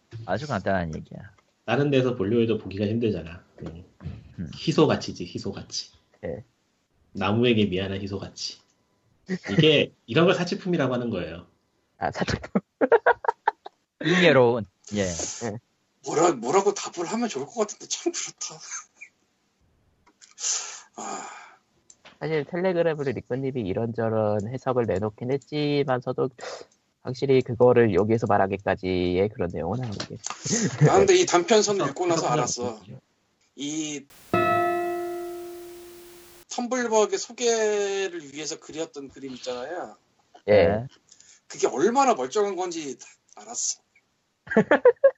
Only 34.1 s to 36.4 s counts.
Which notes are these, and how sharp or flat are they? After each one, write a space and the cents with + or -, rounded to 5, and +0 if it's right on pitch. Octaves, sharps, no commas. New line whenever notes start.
F4 +0 E5 -20